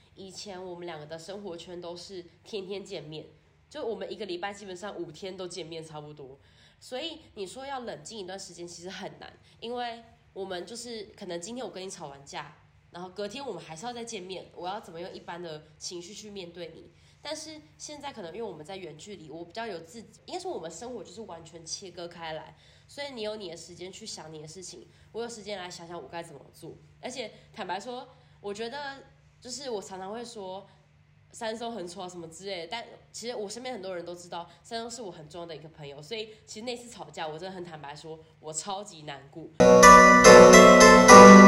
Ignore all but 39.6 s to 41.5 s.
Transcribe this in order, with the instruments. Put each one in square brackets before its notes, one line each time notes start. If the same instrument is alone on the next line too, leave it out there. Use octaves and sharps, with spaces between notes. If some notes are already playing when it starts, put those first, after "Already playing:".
Already playing: [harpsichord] B2 F#3
B4 D5
B2 F#3 A4 C5
C5 E5
A4 C5
B2 G3 G4 B4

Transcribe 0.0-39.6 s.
以前我们两个的生活圈都是天天见面，就我们一个礼拜基本上五天都见面差不多。所以你说要冷静一段时间其实很难，因为我们就是可能今天我跟你吵完架，然后隔天我们还是要再见面，我要怎么用一般的情绪去面对你？但是现在可能因为我们在远距离，我比较有自己，应该说我们生活就是完全切割开来，所以你有你的时间去想你的事情，我有时间来想想我该怎么做。而且坦白说，我觉得就是我常常会说三松很错什么之类的，但其实我身边很多人都知道三松是我很重要的一个朋友，所以其实那次吵架我真的很坦白说，我超级难过，